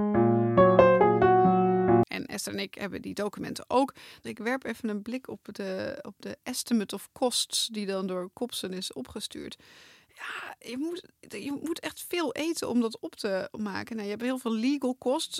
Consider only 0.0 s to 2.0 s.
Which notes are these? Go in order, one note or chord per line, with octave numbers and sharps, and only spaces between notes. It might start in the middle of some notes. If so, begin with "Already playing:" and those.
Already playing: G#3
A#2
F#3 C#5
C5
A#2 G#4
F#4
F#3
A#2